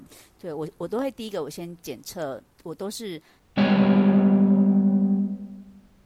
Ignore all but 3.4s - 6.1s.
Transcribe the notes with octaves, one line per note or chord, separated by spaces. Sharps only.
G3 G#3 B3 G4 C#5 D#5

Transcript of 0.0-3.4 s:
嗯、对我我都会第一个我先检测，我都是